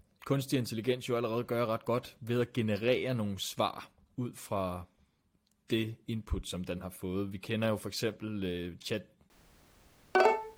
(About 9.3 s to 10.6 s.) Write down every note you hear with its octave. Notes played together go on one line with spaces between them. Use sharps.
F#4
E5
A4